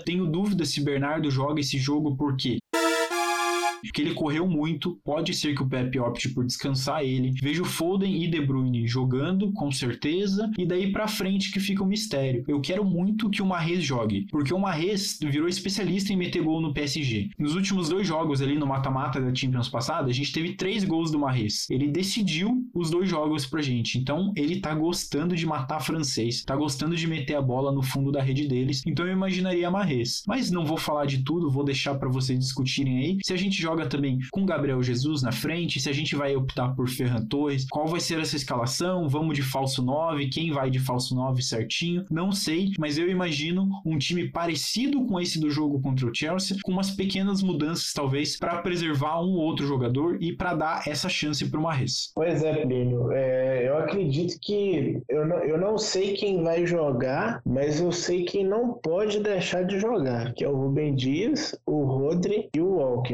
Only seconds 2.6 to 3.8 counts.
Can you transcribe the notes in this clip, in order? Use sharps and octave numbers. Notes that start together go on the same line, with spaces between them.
E4 A#4 E5 A6
F4 G#5 D6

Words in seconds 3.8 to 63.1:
Porque ele correu muito, pode ser que o Pepe opte por descansar ele. Vejo Foden e De Bruyne jogando, com certeza, e daí para frente que fica o um mistério. Eu quero muito que o Mahrez jogue, porque o Mahrez virou especialista em meter gol no PSG. Nos últimos dois jogos ali no mata-mata da Champions passada, a gente teve três gols do Mahrez. Ele decidiu os dois jogos pra gente. Então, ele tá gostando de matar francês, tá gostando de meter a bola no fundo da rede deles. Então, eu imaginaria Mahrez. Mas não vou falar de tudo, vou deixar para vocês discutirem aí. Se a gente joga também com Gabriel Jesus na frente, se a gente vai optar por Ferran Torres, qual vai ser essa escalação? Vamos de falso 9, quem vai de falso 9 certinho? Não sei, mas eu imagino um time parecido com esse do jogo contra o Chelsea, com umas pequenas mudanças talvez para preservar um ou outro jogador e para dar essa chance para o Mahrez. Pois é, Plínio. É, eu acredito que eu não, eu não sei quem vai jogar, mas eu sei quem não pode deixar de jogar, que é o Rubem Dias, o Rodri e o Walker.